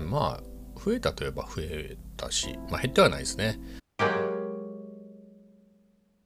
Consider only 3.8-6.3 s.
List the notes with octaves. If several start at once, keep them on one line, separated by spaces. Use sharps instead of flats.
F#3 G#3 A#3 G4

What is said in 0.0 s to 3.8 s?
まあ増えたといえば増えたし、まあ減ってはないですね。